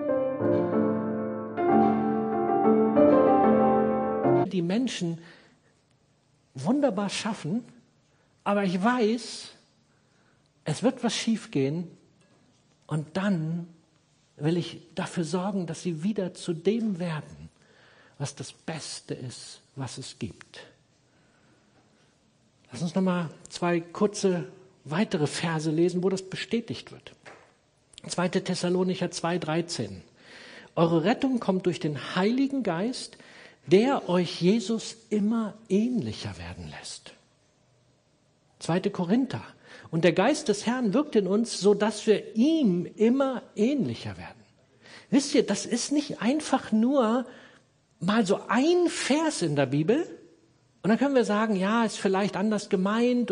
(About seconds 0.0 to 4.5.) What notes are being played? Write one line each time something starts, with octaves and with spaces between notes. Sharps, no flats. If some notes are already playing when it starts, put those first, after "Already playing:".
Already playing: D4 D5
C4 C5
A2 F3 D4
A3 A4
F4
G2 D3 A3 G4
F4
G4
A3 A4
F2 D3 F3 D4 D5
A4
C4 C5
G4
A3 A4
G4
C3 F3 D4 F4